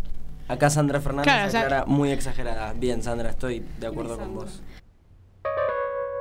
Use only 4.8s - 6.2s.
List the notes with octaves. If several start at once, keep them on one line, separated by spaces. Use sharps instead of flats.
C#5 D#5
C5 D5
B4 C#5